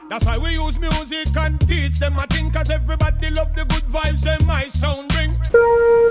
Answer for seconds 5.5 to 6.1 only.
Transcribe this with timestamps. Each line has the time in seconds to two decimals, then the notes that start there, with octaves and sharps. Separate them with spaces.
5.54 A#4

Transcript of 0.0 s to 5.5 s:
That's why we use music and teach them a thing, cause everybody love the good vibes and my sound bring.